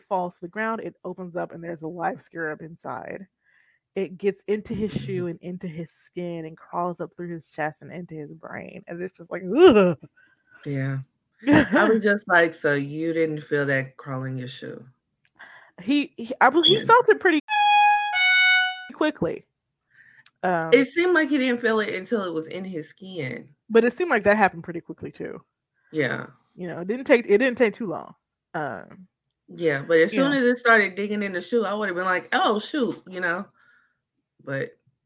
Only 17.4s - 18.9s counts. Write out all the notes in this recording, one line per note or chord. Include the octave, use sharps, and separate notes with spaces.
G#5
F#5